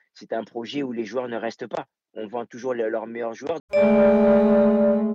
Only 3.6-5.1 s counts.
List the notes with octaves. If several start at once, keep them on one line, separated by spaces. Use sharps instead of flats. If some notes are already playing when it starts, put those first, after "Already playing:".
G#3 A3 D5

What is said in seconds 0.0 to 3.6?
c'est un projet où les joueurs ne restent pas on vend toujours leurs meilleurs joueurs.